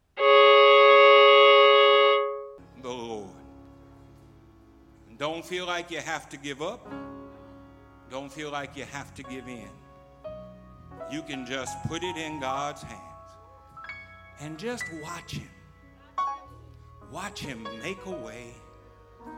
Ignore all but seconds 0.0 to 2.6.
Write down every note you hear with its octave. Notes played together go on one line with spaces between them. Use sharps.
G#4 C#5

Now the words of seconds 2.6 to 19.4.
the Lord. Don't feel like you have to give up. Don't feel like you have to give in. You can just put it in God's hands and just watch Him. Watch Him make a way